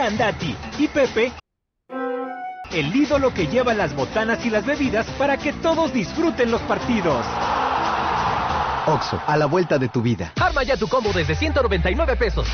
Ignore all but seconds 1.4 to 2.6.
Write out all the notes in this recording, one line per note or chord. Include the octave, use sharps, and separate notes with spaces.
C4 B4
F#5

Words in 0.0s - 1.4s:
andati. Y Pepe,